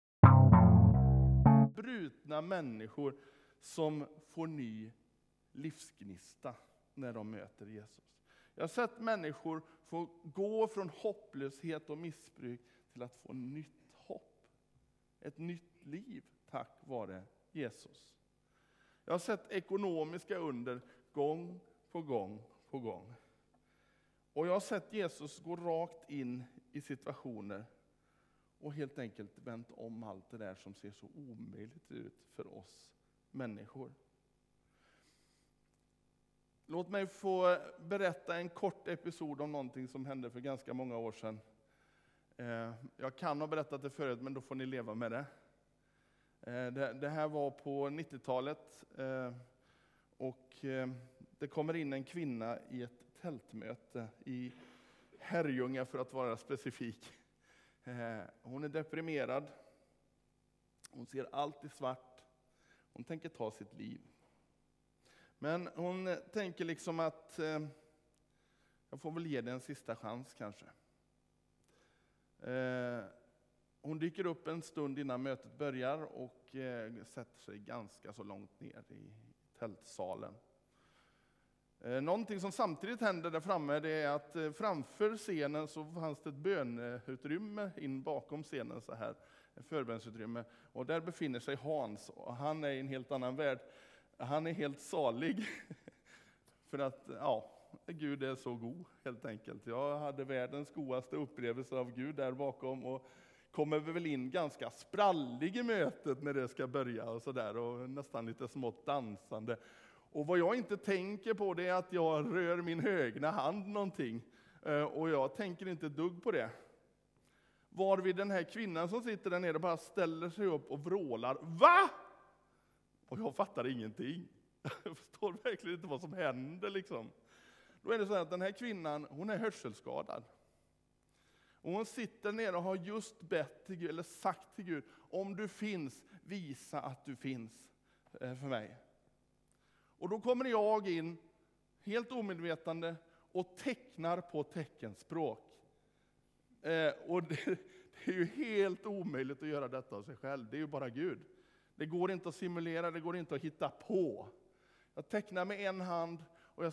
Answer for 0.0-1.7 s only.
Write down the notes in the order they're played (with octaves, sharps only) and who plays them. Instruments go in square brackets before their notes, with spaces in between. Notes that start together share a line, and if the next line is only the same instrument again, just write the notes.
[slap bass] G2 C3
F2 A2 F3 F#3
C2
C#3 A3